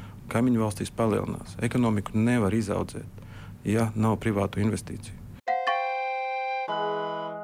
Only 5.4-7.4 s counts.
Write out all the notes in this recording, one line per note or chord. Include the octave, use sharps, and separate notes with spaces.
C5 F5 F#5
F5 G5 C#6 A6
E3 G#3 F#5 B5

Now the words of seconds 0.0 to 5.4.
Kaimiņu valstīs palielinās. Ekonomiku nevar izaudzēt, ja nav privātu investīciju.